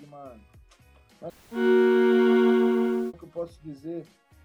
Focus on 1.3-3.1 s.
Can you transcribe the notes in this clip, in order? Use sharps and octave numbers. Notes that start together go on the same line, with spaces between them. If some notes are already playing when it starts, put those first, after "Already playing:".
A#3 F#4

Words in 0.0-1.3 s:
uma como